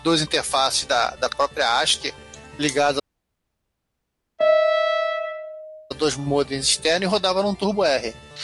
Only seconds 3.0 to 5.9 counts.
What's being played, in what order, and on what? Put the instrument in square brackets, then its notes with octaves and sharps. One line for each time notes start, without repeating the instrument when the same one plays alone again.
[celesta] D#5 [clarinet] E5